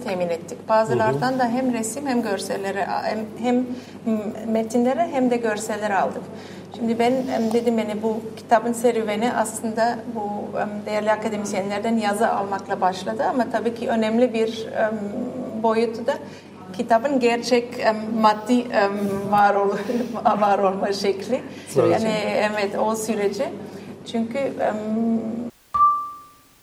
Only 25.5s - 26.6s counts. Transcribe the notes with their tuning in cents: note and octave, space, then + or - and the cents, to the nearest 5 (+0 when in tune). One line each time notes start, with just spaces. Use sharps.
D6 +0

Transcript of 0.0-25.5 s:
temin ettik. Bazılardan da hem resim hem görselleri hem, metinleri hem de görselleri aldık. Şimdi ben em, dedim yani bu kitabın serüveni aslında bu değerli akademisyenlerden yazı almakla başladı ama tabii ki önemli bir boyutu da kitabın gerçek em, maddi var, ol, var olma şekli. Yani evet o süreci. Çünkü em,